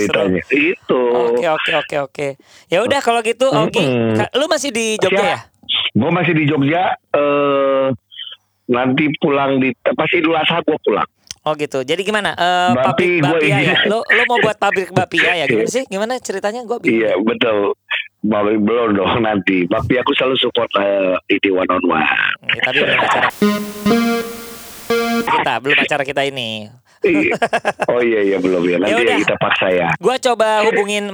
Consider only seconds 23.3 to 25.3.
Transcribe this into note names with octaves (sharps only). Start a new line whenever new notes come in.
G#3
G#3
A#3
A#3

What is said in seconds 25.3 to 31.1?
kita, belum acara kita ini. Iya. oh iya iya belum ya nanti Yaudah. kita paksa ya Gua coba hubungin